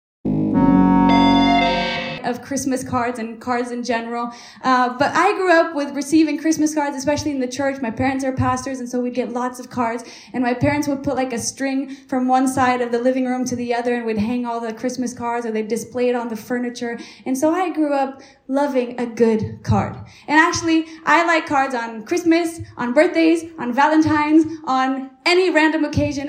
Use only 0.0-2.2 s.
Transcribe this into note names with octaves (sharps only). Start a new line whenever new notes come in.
G#1
F#1 F#3
F5
D#2 C5